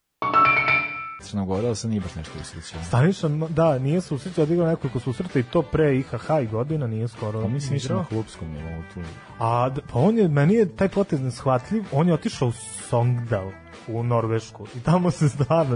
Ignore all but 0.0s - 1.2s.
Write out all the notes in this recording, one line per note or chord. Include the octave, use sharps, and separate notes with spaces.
C#6
E6
D7
C#7
D7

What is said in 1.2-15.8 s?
Crnu Goru, ali se nije baš nešto usrećao. Staniša, da, nije se usrećao, odigrao nekoliko susreta i to pre IHH i godina, nije skoro Pa mislim igrao. na klubskom nivou tu. A, pa on je, meni je taj potez neshvatljiv, on je otišao u Songdal u Norvešku. I tamo se stvarno